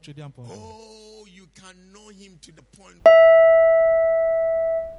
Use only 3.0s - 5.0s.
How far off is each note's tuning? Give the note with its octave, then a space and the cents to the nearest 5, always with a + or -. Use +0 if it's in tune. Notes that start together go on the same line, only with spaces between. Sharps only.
E5 -10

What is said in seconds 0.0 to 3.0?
twɛdi ampɔ oh, you can know him to the point